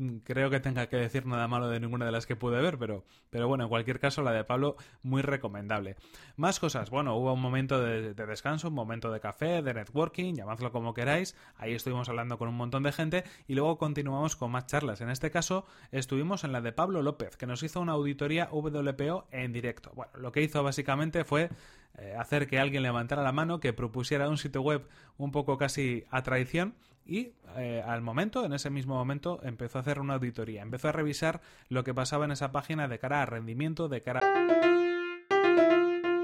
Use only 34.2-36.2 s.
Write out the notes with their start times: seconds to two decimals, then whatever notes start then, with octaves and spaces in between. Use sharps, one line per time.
34.21 G4
34.35 F4
34.49 E4
34.62 F4
35.31 G4
35.44 F4
35.57 E4
35.70 F4
36.04 F4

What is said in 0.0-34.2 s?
creo que tenga que decir nada malo de ninguna de las que pude ver pero, pero bueno, en cualquier caso, la de Pablo, muy recomendable. Más cosas, bueno, hubo un momento de, descanso, un momento de café, de networking, llamadlo como queráis, ahí estuvimos hablando con un montón de gente y luego continuamos con más charlas. En este caso, estuvimos en la de Pablo López, que nos hizo una auditoría WPO en directo. Bueno, lo que hizo básicamente fue eh, hacer que alguien levantara la mano, que propusiera un sitio web un poco casi a traición y eh, al momento, en ese mismo momento, empezó a hacer una auditoría, empezó a revisar lo que pasaba en esa página de cara a rendimiento, de cara